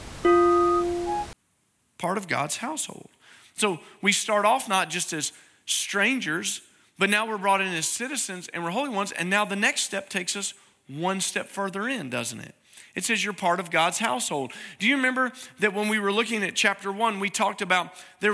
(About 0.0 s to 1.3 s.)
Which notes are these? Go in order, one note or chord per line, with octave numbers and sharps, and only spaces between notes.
F4 D#6
G#5